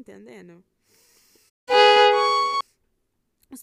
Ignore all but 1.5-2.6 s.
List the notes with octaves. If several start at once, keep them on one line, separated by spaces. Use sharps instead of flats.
G#4 B4
C#6